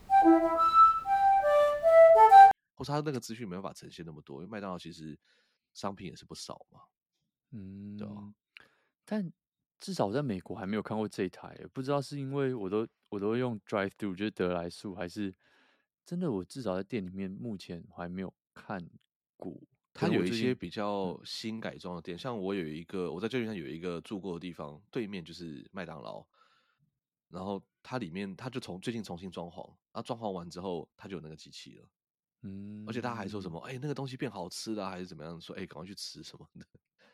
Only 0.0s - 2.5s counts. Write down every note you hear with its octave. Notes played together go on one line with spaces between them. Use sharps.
G5
E4
E4
E6
G5
D5
E5
A4
G5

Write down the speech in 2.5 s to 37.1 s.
或是他那个资讯没办法呈现那么多，因为麦当劳其实商品也是不少嘛，嗯，对吧。但 至少在美国还没有看过这一台，不知道是因为我都我都用 Drive Through 就是得来速，还是 真的我至少在店里面目前还没有看过。它有一些比较新改装的店，嗯、像我有一个我在旧金山有一个住过的地方，对面就是麦当劳，然后它里面它就从最近重新装潢，然后装潢完之后它就有那个机器了，嗯，而且他还说什么哎、欸、那个东西变好吃了还是怎么样，说哎赶快去吃什么的，